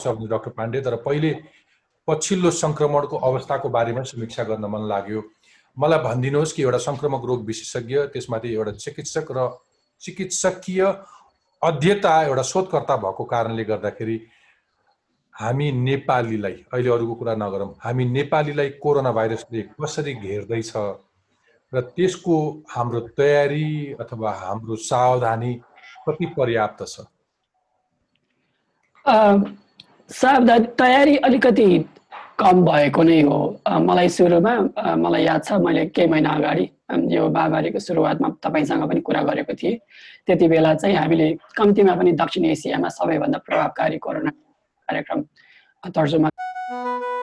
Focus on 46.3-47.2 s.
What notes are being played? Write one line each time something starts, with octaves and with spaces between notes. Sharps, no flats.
F#5
F#5
B3
B4
B4